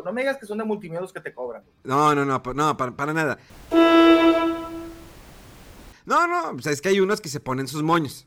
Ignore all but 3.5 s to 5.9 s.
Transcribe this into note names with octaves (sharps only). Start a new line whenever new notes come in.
E4